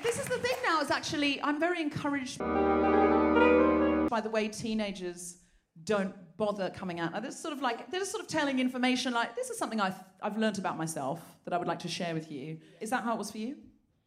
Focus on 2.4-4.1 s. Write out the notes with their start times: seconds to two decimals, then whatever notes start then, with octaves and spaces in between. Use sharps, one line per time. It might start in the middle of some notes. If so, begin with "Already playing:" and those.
Already playing: D#2 D#3 G3 B3
2.55 G4
2.82 G4
2.92 G#4
3.00 G4
3.10 A4
3.34 A#4
3.39 B4
3.59 C5
3.80 C#5